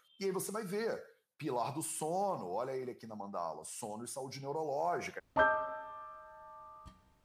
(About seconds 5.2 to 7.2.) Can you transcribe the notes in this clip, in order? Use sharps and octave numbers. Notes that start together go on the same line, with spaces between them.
D#5 A5 D6 E6 G6